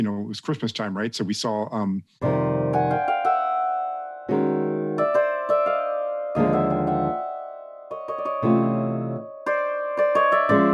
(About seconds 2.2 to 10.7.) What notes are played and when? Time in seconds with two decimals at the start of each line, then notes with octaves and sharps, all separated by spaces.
2.21 F2 C3 D#3 G3 C5 D5
2.73 F#5 G#5
2.90 F5 G5
3.08 F5 G5
3.25 E5 F#5
4.29 D#3 G#3 C#4 F#4
4.98 D5 E5
5.14 C5 D5
5.49 D5 E5
5.66 D#5 F5
6.35 D#2 D3 F3 G#3 D#5 F5
6.53 E5 F#5
6.70 F5 G5
6.87 E5 F#5
7.91 C#5 D#5
8.08 C#5 D#5
8.18 D5
8.25 C#5 D#5
8.42 C3 E3 A3 C#4 F4
9.46 C5 D5
9.97 C5 D5
10.15 C#5 D#5
10.32 D5 E5
10.49 F3 G#3 C#4 C5 D5